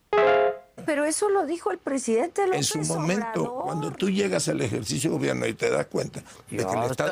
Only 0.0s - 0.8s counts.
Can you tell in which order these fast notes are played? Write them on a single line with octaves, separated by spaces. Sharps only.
G#4 E5 C5 F5